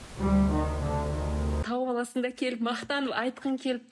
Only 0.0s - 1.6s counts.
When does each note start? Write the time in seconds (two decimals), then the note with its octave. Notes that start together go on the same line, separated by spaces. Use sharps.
0.16 D2 C3 G3
0.48 D#3
0.80 D3
1.12 D#3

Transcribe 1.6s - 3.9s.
тауып аласың да келіп мақтанып айтқың келіп